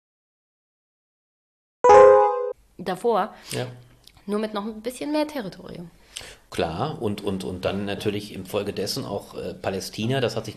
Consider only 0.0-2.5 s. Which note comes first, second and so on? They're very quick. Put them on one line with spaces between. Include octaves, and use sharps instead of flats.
B4 G#4 C5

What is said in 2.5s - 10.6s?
davor, ja. nur mit noch ein bisschen mehr Territorium. Klar, und, und, und dann natürlich im Folge dessen auch äh, Palästina, das hat sich